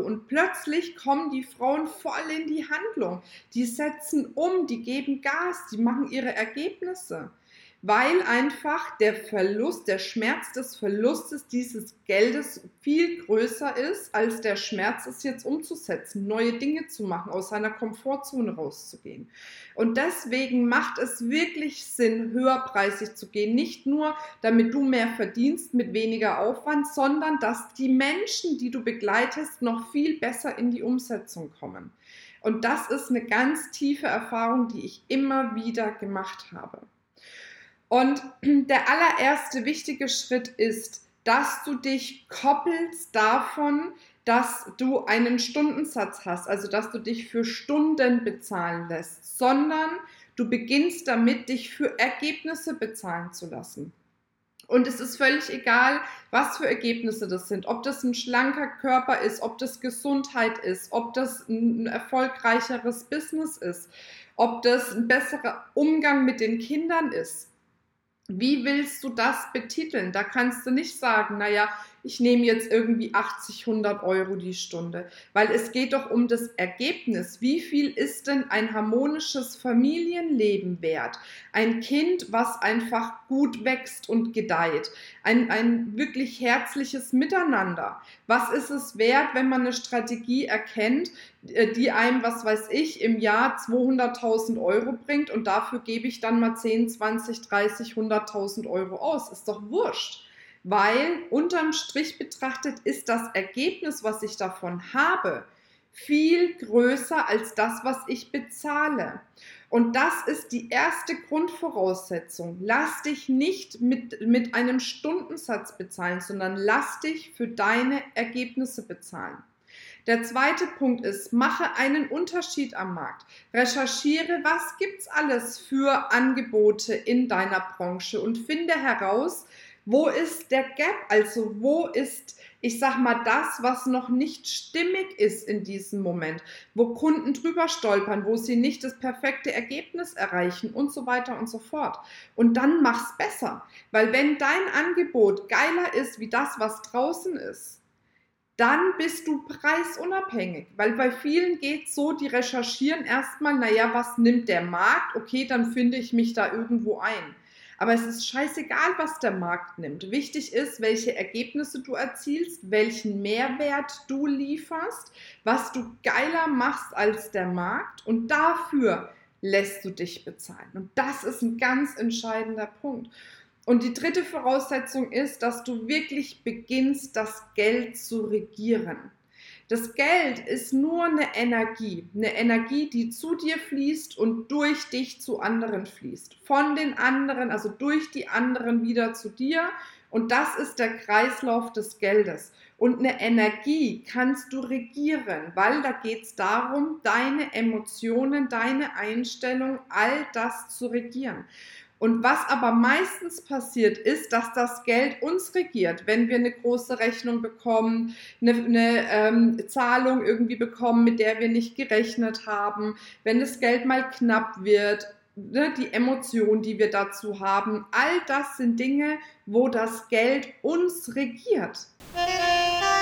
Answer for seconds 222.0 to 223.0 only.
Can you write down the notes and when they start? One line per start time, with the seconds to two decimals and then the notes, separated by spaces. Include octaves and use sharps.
222.16 F4
222.27 F#4
222.39 F4
222.81 G4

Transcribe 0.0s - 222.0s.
und plötzlich kommen die Frauen voll in die Handlung. Die setzen um, die geben Gas, die machen ihre Ergebnisse weil einfach der Verlust, der Schmerz des Verlustes dieses Geldes viel größer ist, als der Schmerz, es jetzt umzusetzen, neue Dinge zu machen, aus seiner Komfortzone rauszugehen. Und deswegen macht es wirklich Sinn, höherpreisig zu gehen. Nicht nur, damit du mehr verdienst mit weniger Aufwand, sondern dass die Menschen, die du begleitest, noch viel besser in die Umsetzung kommen. Und das ist eine ganz tiefe Erfahrung, die ich immer wieder gemacht habe. Und der allererste wichtige Schritt ist, dass du dich koppelst davon, dass du einen Stundensatz hast, also dass du dich für Stunden bezahlen lässt, sondern du beginnst damit, dich für Ergebnisse bezahlen zu lassen. Und es ist völlig egal, was für Ergebnisse das sind. Ob das ein schlanker Körper ist, ob das Gesundheit ist, ob das ein erfolgreicheres Business ist, ob das ein besserer Umgang mit den Kindern ist. Wie willst du das betiteln? Da kannst du nicht sagen, naja, ich nehme jetzt irgendwie 80, 100 Euro die Stunde, weil es geht doch um das Ergebnis. Wie viel ist denn ein harmonisches Familienleben wert? Ein Kind, was einfach gut wächst und gedeiht. Ein, ein wirklich herzliches Miteinander. Was ist es wert, wenn man eine Strategie erkennt, äh, die einem, was weiß ich, im Jahr 200.000 Euro bringt und dafür gebe ich dann mal 10, 20, 30, 100.000 Euro aus? Ist doch wurscht weil unterm Strich betrachtet ist das Ergebnis, was ich davon habe, viel größer als das, was ich bezahle. Und das ist die erste Grundvoraussetzung. Lass dich nicht mit, mit einem Stundensatz bezahlen, sondern lass dich für deine Ergebnisse bezahlen. Der zweite Punkt ist, mache einen Unterschied am Markt. Recherchiere, was gibt's alles für Angebote in deiner Branche und finde heraus, wo ist der Gap? Also wo ist, ich sag mal, das, was noch nicht stimmig ist in diesem Moment, wo Kunden drüber stolpern, wo sie nicht das perfekte Ergebnis erreichen und so weiter und so fort. Und dann mach's besser, weil wenn dein Angebot geiler ist wie das, was draußen ist, dann bist du preisunabhängig, weil bei vielen geht so, die recherchieren erstmal, naja, was nimmt der Markt? Okay, dann finde ich mich da irgendwo ein. Aber es ist scheißegal, was der Markt nimmt. Wichtig ist, welche Ergebnisse du erzielst, welchen Mehrwert du lieferst, was du geiler machst als der Markt und dafür lässt du dich bezahlen. Und das ist ein ganz entscheidender Punkt. Und die dritte Voraussetzung ist, dass du wirklich beginnst, das Geld zu regieren. Das Geld ist nur eine Energie, eine Energie, die zu dir fließt und durch dich zu anderen fließt. Von den anderen, also durch die anderen wieder zu dir. Und das ist der Kreislauf des Geldes. Und eine Energie kannst du regieren, weil da geht es darum, deine Emotionen, deine Einstellung, all das zu regieren. Und was aber meistens passiert, ist, dass das Geld uns regiert. Wenn wir eine große Rechnung bekommen, eine, eine ähm, Zahlung irgendwie bekommen, mit der wir nicht gerechnet haben, wenn das Geld mal knapp wird, ne, die Emotionen, die wir dazu haben, all das sind Dinge, wo das Geld uns regiert.